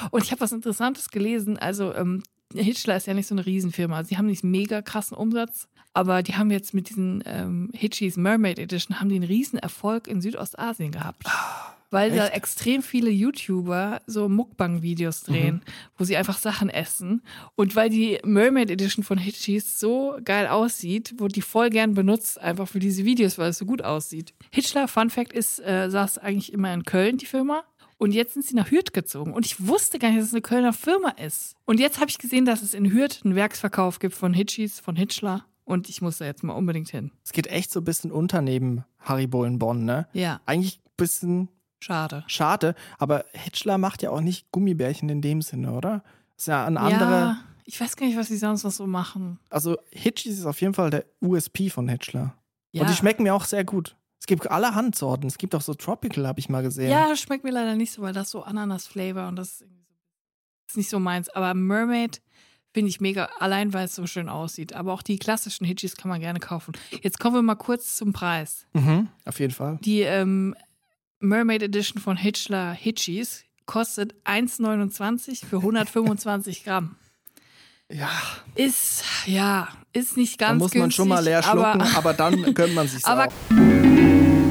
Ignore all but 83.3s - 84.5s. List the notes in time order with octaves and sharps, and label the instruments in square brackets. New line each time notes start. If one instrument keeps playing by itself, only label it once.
[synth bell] A3
[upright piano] F#2 D#3 F#3 [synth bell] C4
[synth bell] C#4
C4 D#4
[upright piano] F#2 D#3 F#3 [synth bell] C#4 E4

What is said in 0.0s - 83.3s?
Und ich habe was Interessantes gelesen. Also ähm, Hitchler ist ja nicht so eine Riesenfirma. Also die haben nicht mega krassen Umsatz, aber die haben jetzt mit diesen ähm, Hitchies Mermaid Edition haben die einen riesen Erfolg in Südostasien gehabt. Weil da echt? extrem viele YouTuber so Mukbang-Videos drehen, wo sie einfach Sachen essen. Und weil die Mermaid Edition von Hitchis so geil aussieht, wurde die voll gern benutzt, einfach für diese Videos, weil es so gut aussieht. Hitchler, Fun Fact, ist, äh, saß eigentlich immer in Köln, die Firma. Und jetzt sind sie nach Hürth gezogen. Und ich wusste gar nicht, dass es eine Kölner Firma ist. Und jetzt habe ich gesehen, dass es in Hürth einen Werksverkauf gibt von Hitchis, von Hitchler. Und ich muss da jetzt mal unbedingt hin. Es geht echt so ein bisschen unter neben Haribo in Bonn, ne? Ja, Eigentlich ein bisschen schade. schade, aber Hitchler macht ja auch nicht Gummibärchen in dem Sinne, oder? Ist ja ein anderer. Ja, ich weiß gar nicht, was sie sonst noch so machen. Also Hitchis ist auf jeden Fall der USP von Hitchler. Ja. Und die schmecken mir auch sehr gut. Es gibt allerhand Sorten. Es gibt auch so Tropical, habe ich mal gesehen. Ja, das schmeckt mir leider nicht so, weil das so Ananas-Flavor und das ist, irgendwie so, ist nicht so meins. Aber Mermaid Finde ich mega, allein weil es so schön aussieht. Aber auch die klassischen Hitchis kann man gerne kaufen. Jetzt kommen wir mal kurz zum Preis. Mhm, auf jeden Fall. Die ähm, Mermaid Edition von Hitchler Hitchis kostet 1,29 für 125 Gramm. Ja, Ist, ja, ist nicht da ganz muss man schon mal günstig, leer schlucken, aber, aber, dann gönnt man sich aber auch.